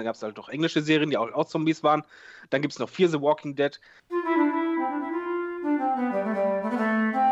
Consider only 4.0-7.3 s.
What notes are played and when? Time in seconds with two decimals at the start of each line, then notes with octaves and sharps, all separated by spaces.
4.10 F4
4.24 E4
4.37 D4
4.50 E4
4.78 C4
4.89 D4
5.00 E4
5.11 F4
5.62 D4
5.78 C4
5.96 B3
6.11 G3
6.24 A3
6.34 G3
6.62 A3
6.70 B3
6.77 A3
7.13 C4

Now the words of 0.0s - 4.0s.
Dann gab es halt auch englische Serien, die auch, auch Zombies waren. Dann gibt es noch vier The Walking Dead